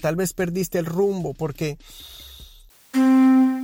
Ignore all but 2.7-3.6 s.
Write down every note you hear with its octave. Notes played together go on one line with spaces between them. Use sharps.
C4